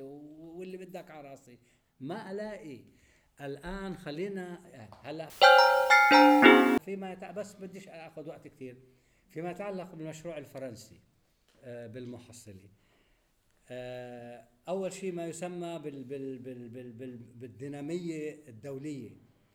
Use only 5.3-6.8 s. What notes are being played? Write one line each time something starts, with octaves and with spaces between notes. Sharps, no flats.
C5 C#5 G5 G#5 F6 G6
A#5
G#5 F6 A6 C7 C#7
D4 C5 G#5 A#5
B3 C#4 E4 F#4 G#4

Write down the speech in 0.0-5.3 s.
واللي بدك على راسي. ما ألاقي. الآن خلينا هلأ